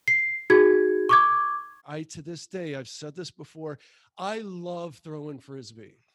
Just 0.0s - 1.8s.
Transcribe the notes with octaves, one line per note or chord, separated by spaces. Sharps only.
C7
D#4 F#4 G#4 G#6
C#6 D6 G#6